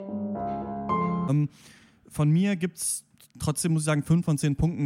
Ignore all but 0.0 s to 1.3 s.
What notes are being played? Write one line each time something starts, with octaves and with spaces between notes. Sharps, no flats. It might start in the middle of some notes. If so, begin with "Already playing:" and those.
Already playing: G3
G#2
C#2
C#2
F2 C6